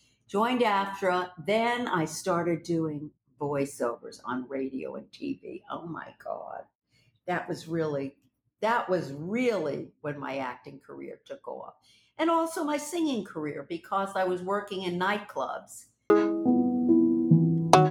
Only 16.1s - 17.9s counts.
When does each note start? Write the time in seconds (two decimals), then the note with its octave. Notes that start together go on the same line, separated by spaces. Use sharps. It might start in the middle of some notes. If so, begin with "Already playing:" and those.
Already playing: G#3 E4
16.45 B3
16.89 E4
17.31 E3
17.73 D#3 F#3